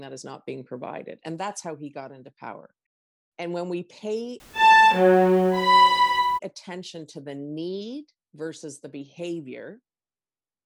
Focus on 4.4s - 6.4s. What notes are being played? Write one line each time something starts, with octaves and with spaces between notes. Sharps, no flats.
A5
F#3
B5